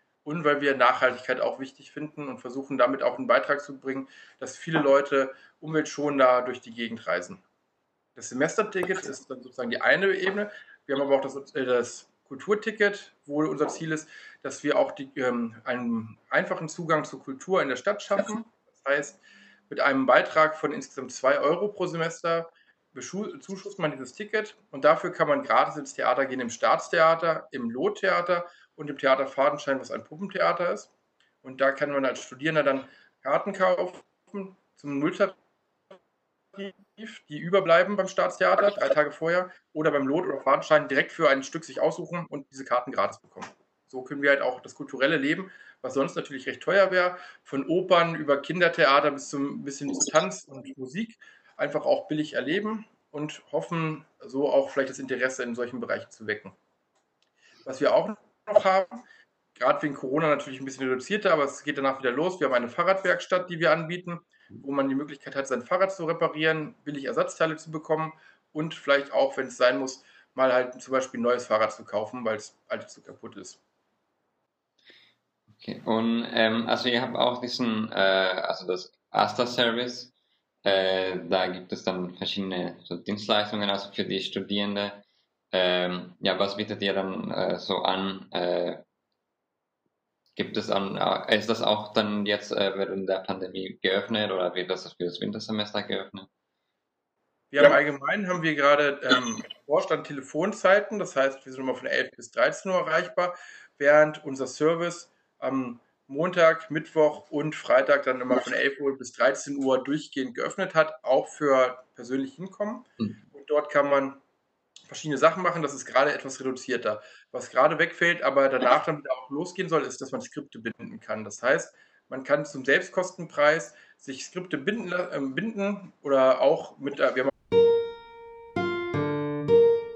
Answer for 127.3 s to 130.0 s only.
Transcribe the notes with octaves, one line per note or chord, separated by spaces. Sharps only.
A#4
F4
D3
A#4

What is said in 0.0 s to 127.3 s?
und weil wir Nachhaltigkeit auch wichtig finden und versuchen damit auch einen Beitrag zu bringen, dass viele Leute umweltschonender durch die Gegend reisen. Das Semesterticket ist dann sozusagen die eine Ebene. Wir haben aber auch das, äh, das Kulturticket, wo unser Ziel ist, dass wir auch die, ähm, einen einfachen Zugang zur Kultur in der Stadt schaffen. Das heißt, mit einem Beitrag von insgesamt zwei Euro pro Semester zuschusst man dieses Ticket und dafür kann man gratis ins Theater gehen, im Staatstheater, im Lottheater und im Theater Fadenschein, was ein Puppentheater ist. Und da kann man als Studierender dann Karten kaufen zum Nulltarif, die überbleiben beim Staatstheater, drei Tage vorher, oder beim Lot- oder Fahrtenschein direkt für ein Stück sich aussuchen und diese Karten gratis bekommen. So können wir halt auch das kulturelle Leben, was sonst natürlich recht teuer wäre, von Opern über Kindertheater bis zum bisschen zu Tanz und Musik, einfach auch billig erleben und hoffen, so auch vielleicht das Interesse in solchen Bereichen zu wecken. Was wir auch noch haben, gerade wegen Corona natürlich ein bisschen reduzierter, aber es geht danach wieder los. Wir haben eine Fahrradwerkstatt, die wir anbieten, wo man die Möglichkeit hat, sein Fahrrad zu reparieren, billig Ersatzteile zu bekommen und vielleicht auch, wenn es sein muss, mal halt zum Beispiel ein neues Fahrrad zu kaufen, weil es alte zu kaputt ist. Okay, und ähm, also ihr habt auch diesen, äh, also das Asta-Service, äh, da gibt es dann verschiedene so Dienstleistungen, also für die Studierenden. Ähm, ja, was bietet ihr dann äh, so an? Äh, gibt es dann, ist das auch dann jetzt äh, während der Pandemie geöffnet oder wird das für das Wintersemester geöffnet? Wir haben allgemein haben wir gerade ähm, Vorstand Telefonzeiten, das heißt, wir sind immer von 11 bis 13 Uhr erreichbar, während unser Service am Montag, Mittwoch und Freitag dann immer von 11 Uhr bis 13 Uhr durchgehend geöffnet hat, auch für persönlich hinkommen. Mhm. Und dort kann man verschiedene Sachen machen. Das ist gerade etwas reduzierter. Was gerade wegfällt, aber danach dann wieder auch losgehen soll, ist, dass man Skripte binden kann. Das heißt, man kann zum Selbstkostenpreis sich Skripte binden, äh, binden oder auch mit, äh, wir haben